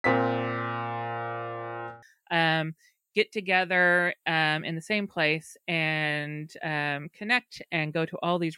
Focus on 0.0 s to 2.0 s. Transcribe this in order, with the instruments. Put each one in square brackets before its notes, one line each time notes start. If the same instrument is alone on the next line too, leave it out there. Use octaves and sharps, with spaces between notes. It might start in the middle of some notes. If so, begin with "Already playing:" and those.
[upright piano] A#2 C4 B6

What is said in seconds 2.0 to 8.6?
um, get together um, in the same place and um, connect and go to all these